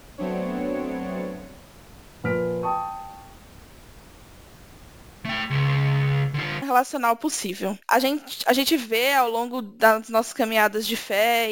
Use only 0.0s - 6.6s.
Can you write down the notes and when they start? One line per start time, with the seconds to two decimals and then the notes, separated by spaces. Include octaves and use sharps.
0.18 F#3 A3 B3 C4 D4 C#5
2.24 A#2 F3 B4 F6 B6 D7
2.63 G5 A5 C#6 D#6
5.25 A3 G5
5.50 C#2
6.34 D3 F4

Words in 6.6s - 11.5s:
relacional possível. A gente, a gente vê ao longo das nossas caminhadas de fé